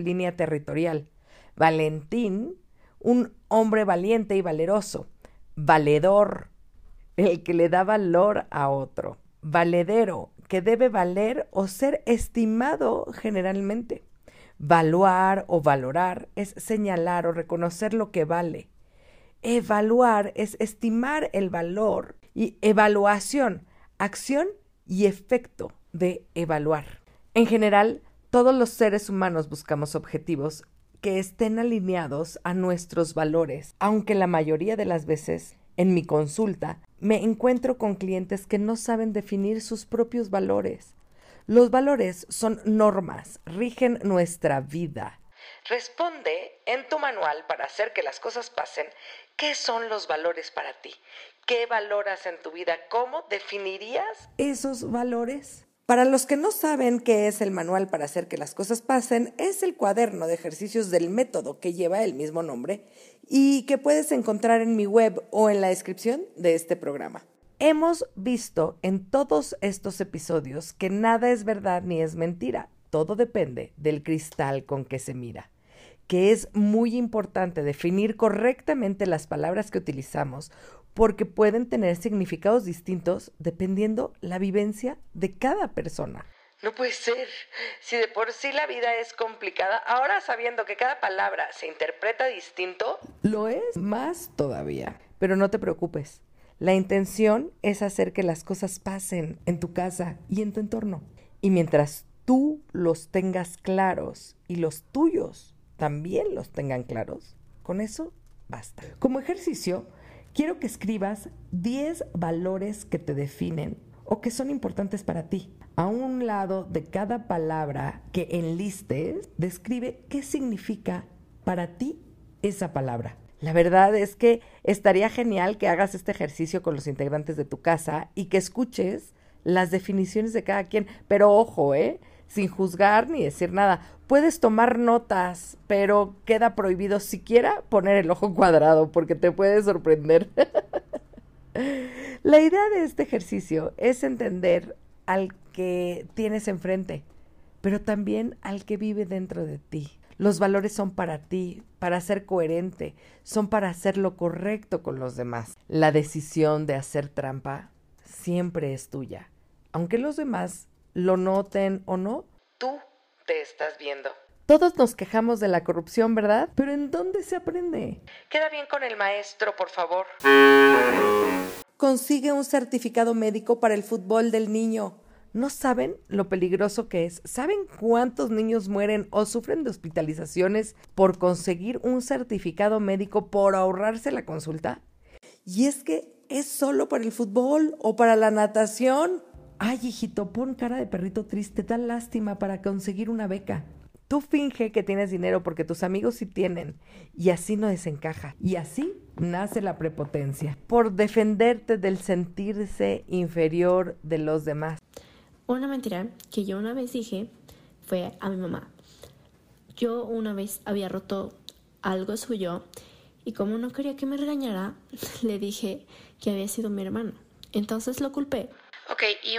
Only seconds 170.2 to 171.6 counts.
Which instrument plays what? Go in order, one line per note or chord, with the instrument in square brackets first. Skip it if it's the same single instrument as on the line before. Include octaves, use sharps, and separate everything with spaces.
[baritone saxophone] C#3
B2
F#2
G#2
F#2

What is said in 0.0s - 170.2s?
línea territorial, Valentín, un hombre valiente y valeroso, valedor, el que le da valor a otro, valedero, que debe valer o ser estimado generalmente. Valuar o valorar es señalar o reconocer lo que vale. Evaluar es estimar el valor y evaluación, acción y efecto de evaluar. En general, todos los seres humanos buscamos objetivos que estén alineados a nuestros valores, aunque la mayoría de las veces en mi consulta me encuentro con clientes que no saben definir sus propios valores. Los valores son normas, rigen nuestra vida. Responde en tu manual para hacer que las cosas pasen. ¿Qué son los valores para ti? ¿Qué valoras en tu vida? ¿Cómo definirías esos valores? Para los que no saben qué es el manual para hacer que las cosas pasen, es el cuaderno de ejercicios del método que lleva el mismo nombre y que puedes encontrar en mi web o en la descripción de este programa. Hemos visto en todos estos episodios que nada es verdad ni es mentira, todo depende del cristal con que se mira que es muy importante definir correctamente las palabras que utilizamos porque pueden tener significados distintos dependiendo la vivencia de cada persona. No puede ser. Si de por sí la vida es complicada, ahora sabiendo que cada palabra se interpreta distinto, lo es más todavía. Pero no te preocupes. La intención es hacer que las cosas pasen en tu casa y en tu entorno. Y mientras tú los tengas claros y los tuyos también los tengan claros, con eso basta. Como ejercicio, quiero que escribas 10 valores que te definen o que son importantes para ti. A un lado de cada palabra que enlistes, describe qué significa para ti esa palabra. La verdad es que estaría genial que hagas este ejercicio con los integrantes de tu casa y que escuches las definiciones de cada quien. Pero ojo, ¿eh? Sin juzgar ni decir nada. Puedes tomar notas, pero queda prohibido siquiera poner el ojo cuadrado porque te puede sorprender. La idea de este ejercicio es entender al que tienes enfrente, pero también al que vive dentro de ti. Los valores son para ti, para ser coherente, son para hacer lo correcto con los demás. La decisión de hacer trampa siempre es tuya. Aunque los demás lo noten o no, tú te estás viendo. Todos nos quejamos de la corrupción, ¿verdad? Pero ¿en dónde se aprende? Queda bien con el maestro, por favor.